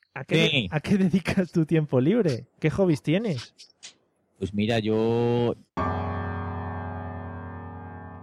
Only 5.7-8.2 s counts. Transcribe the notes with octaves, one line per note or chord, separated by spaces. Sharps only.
E1 F#2 C#6 D6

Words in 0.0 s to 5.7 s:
¿a qué, Sí. ¿a qué dedicas tu tiempo libre? ¿Qué hobbies tienes? Pues mira, yo,